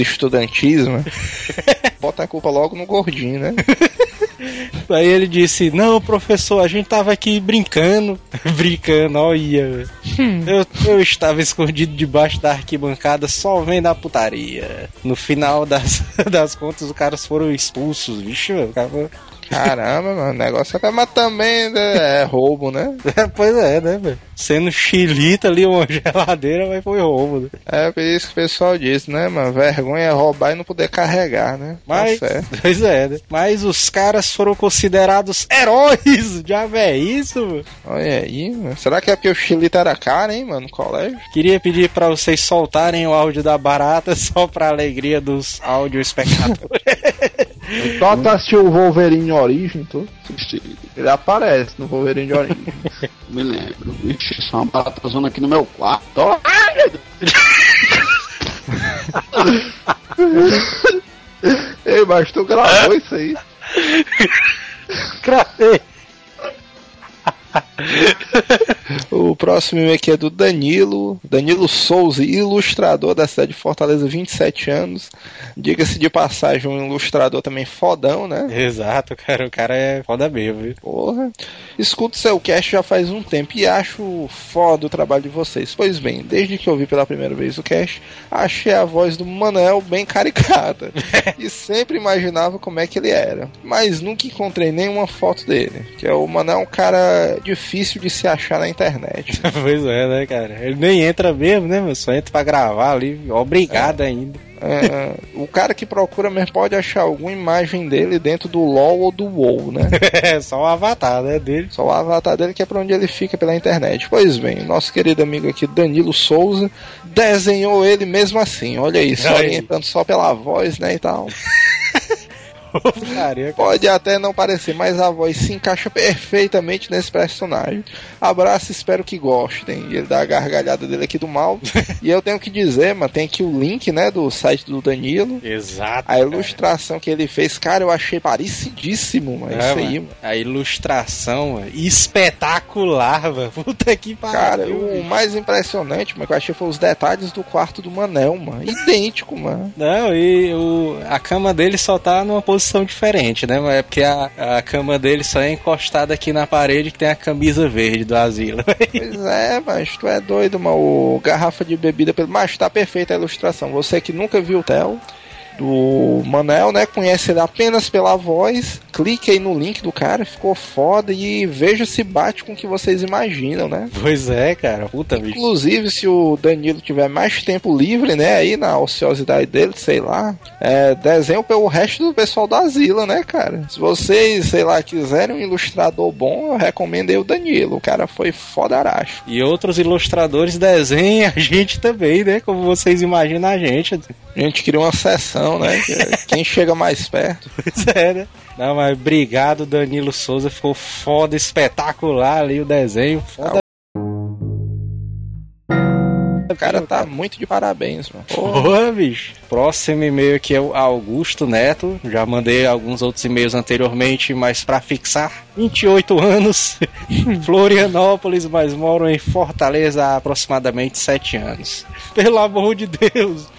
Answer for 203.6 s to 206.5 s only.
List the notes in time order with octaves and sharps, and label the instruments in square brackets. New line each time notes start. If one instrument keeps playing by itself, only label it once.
[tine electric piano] G#2
G#1
C#2 E3 F#3 B3 F5 A#6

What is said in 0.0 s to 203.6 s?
estudantis, mano. Bota a culpa logo no gordinho, né? Aí ele disse: Não, professor, a gente tava aqui brincando. brincando, olha. eu, eu estava escondido debaixo da arquibancada só vendo a putaria. No final das, das contas, os caras foram expulsos. O cara foi- Caramba, mano. O negócio é. Mas também né, é roubo, né? pois é, né, velho? Sendo xilita ali uma geladeira, mas foi roubo, né? É por isso que o pessoal diz, né, mano? Vergonha é roubar e não poder carregar, né? Mas, Tá pois é, né? Mas os caras foram considerados heróis. Já é isso, mano. Olha aí, mano. Será que é porque o xilito era caro, hein, mano? No colégio? Queria pedir pra vocês soltarem o áudio da barata só pra alegria dos áudio espectadores. Só tu assistiu o Wolverine Origem, tu? Ele aparece no Wolverine de Origem. Me lembro. Vixe, só uma barata zona aqui no meu quarto. Ó. Ei, mas tu gravou isso aí? Cravei. O próximo e-mail aqui é do Danilo. Danilo Souza, ilustrador da cidade de Fortaleza, 27 anos. Diga-se de passagem, um ilustrador também fodão, né? Exato, cara. O cara é foda mesmo, viu? Porra. Escuto seu cast já faz um tempo e acho foda o trabalho de vocês. Pois bem, desde que eu vi pela primeira vez o cast, achei a voz do Manel bem caricata. e sempre imaginava como é que ele era. Mas nunca encontrei nenhuma foto dele. Que é o Manel é um cara difícil de se achar na internet. pois é, né, cara? Ele nem entra mesmo, né, meu? Só entra pra gravar ali. Obrigado é. ainda. É, o cara que procura mesmo pode achar alguma imagem dele dentro do LOL ou do WoW, né? É, só o avatar, né, dele. Só o avatar dele que é pra onde ele fica pela internet. Pois bem, nosso querido amigo aqui, Danilo Souza, desenhou ele mesmo assim. Olha aí, só orientando só pela voz, né, e tal. Pode até não parecer, mas a voz se encaixa perfeitamente nesse personagem. Abraço, espero que gostem. Ele dá a gargalhada dele aqui do mal. e eu tenho que dizer, mano, tem aqui o link, né, do site do Danilo. Exato. A ilustração cara. que ele fez, cara, eu achei parecidíssimo, mano. É, isso aí, mano. A ilustração, mano, espetacular, mano. Puta que pariu. Cara, o mais impressionante, mano, que eu achei foi os detalhes do quarto do Manel, mano. Idêntico, mano. Não, e o, a cama dele só tá numa posição posição diferente, né? É porque a, a cama dele só é encostada aqui na parede que tem a camisa verde do asilo. pois é, mas tu é doido, mano. O garrafa de bebida pelo. Mas tá perfeita a ilustração. Você que nunca viu o Theo do Manel, né? Conhece ele apenas pela voz. Clique aí no link do cara, ficou foda e veja se bate com o que vocês imaginam, né? Pois é, cara, puta bicho. Inclusive, se o Danilo tiver mais tempo livre, né, aí na ociosidade dele, sei lá, é, desenho pelo resto do pessoal da Asila, né, cara? Se vocês, sei lá, quiserem um ilustrador bom, eu recomendo aí o Danilo. O cara foi fodaracho. E outros ilustradores desenham a gente também, né? Como vocês imaginam a gente. A gente queria uma sessão, né? Quem chega mais perto. Pois é, né? Não, mas obrigado, Danilo Souza. Ficou foda, espetacular ali o desenho. Foda